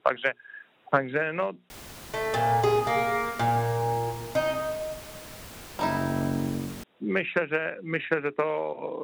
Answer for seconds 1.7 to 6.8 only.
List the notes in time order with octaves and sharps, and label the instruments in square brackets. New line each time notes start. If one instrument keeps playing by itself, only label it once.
[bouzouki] A3
A#2
G#4
A#3
A#2
D#4
[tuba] F#1 [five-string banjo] G3 D#4 E4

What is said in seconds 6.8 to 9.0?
myślę, że myślę, że to